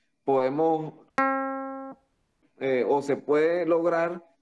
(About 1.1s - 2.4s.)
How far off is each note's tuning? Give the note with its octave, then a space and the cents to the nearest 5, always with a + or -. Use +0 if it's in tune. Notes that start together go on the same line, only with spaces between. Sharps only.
C4 +45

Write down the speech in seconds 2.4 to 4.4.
eh, o se puede lograr